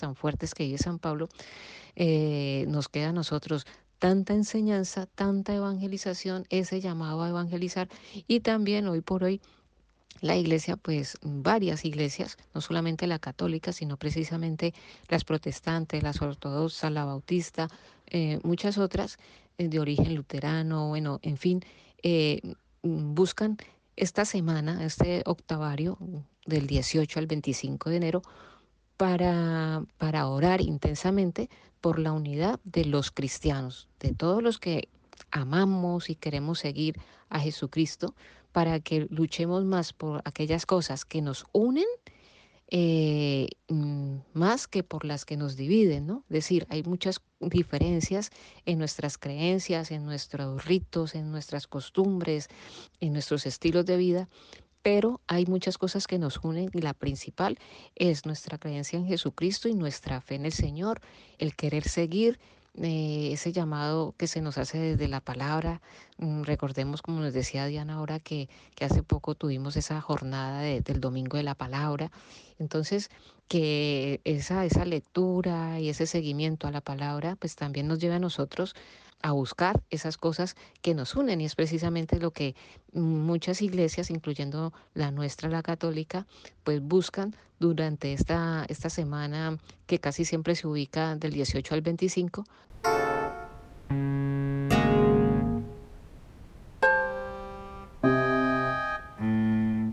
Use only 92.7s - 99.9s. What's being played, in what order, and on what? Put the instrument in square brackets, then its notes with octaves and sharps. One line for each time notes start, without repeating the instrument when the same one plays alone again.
[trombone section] D#2 C#3 A4 [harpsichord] F4 F#4
[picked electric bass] C#3
[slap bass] G#1 G#2 C4 [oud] G#3 F#4 [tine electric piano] A#3 G#4
[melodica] G3 [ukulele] C5 A5
[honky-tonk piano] C3 [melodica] D#5 G5 G#5
[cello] A2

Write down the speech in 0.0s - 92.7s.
tan fuertes que vive San Pablo, eh, nos queda a nosotros tanta enseñanza, tanta evangelización, ese llamado a evangelizar y también hoy por hoy la iglesia, pues varias iglesias, no solamente la católica, sino precisamente las protestantes, las ortodoxas, la bautista, eh, muchas otras eh, de origen luterano, bueno, en fin, buscan esta semana, este octavario del 18 al 25 de enero, para, para orar intensamente por la unidad de los cristianos, de todos los que amamos y queremos seguir a Jesucristo, para que luchemos más por aquellas cosas que nos unen eh, mm, más que por las que nos dividen, ¿no? Es decir, hay muchas diferencias en nuestras creencias, en nuestros ritos, en nuestras costumbres, en nuestros estilos de vida, pero hay muchas cosas que nos unen y la principal es nuestra creencia en Jesucristo y nuestra fe en el Señor, el querer seguir eh, ese llamado que se nos hace desde la palabra. Mm, recordemos, como nos decía Diana ahora, que, que hace poco tuvimos esa jornada del domingo de la palabra. Entonces, que esa, esa lectura y ese seguimiento a la palabra, pues también nos lleva a nosotros a buscar esas cosas que nos unen. Y es precisamente lo que muchas iglesias, incluyendo la nuestra, la católica, pues buscan durante esta, esta semana que casi siempre se ubica del 18 al 25